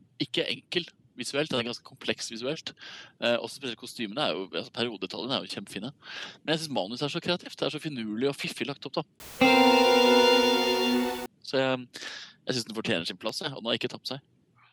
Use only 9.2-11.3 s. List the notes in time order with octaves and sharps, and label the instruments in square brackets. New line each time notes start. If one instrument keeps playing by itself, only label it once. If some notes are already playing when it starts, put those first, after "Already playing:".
[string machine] B3 F#4 A5 [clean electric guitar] C4 [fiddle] A#4 F5 [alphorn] B4